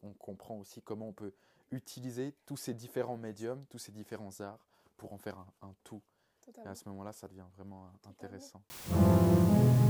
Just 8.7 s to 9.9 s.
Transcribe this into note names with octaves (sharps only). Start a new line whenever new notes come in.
F2 G#2 D3 E3 F3 G3
B2 D3 G#3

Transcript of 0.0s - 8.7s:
on comprend aussi comment on peut utiliser tous ces différents médiums, tous ces différents arts pour en faire un, un tout. Et à ce moment-là, ça devient vraiment intéressant.